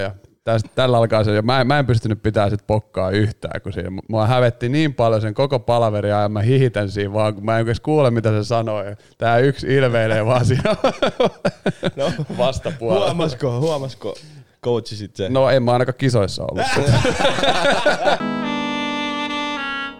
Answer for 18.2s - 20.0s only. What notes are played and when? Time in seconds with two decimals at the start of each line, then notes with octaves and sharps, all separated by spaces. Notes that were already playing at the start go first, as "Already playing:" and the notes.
Already playing: D#3 G#3 B3 E4
18.43 D4
19.29 D4
19.57 C#4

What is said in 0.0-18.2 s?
Ja tästä, tällä alkaa se, ja mä, en- mä en pystynyt pitää sit pokkaa yhtään, kun siinä, mua hävetti niin paljon sen koko palaveri ja mä hihitän siinä vaan, kun mä en edes kuule, mitä se sanoi. Tää yksi ilveilee vaan siinä no, vastapuolella. Huomasko, huomasko coachi sit se? No en mä ainakaan kisoissa ollut.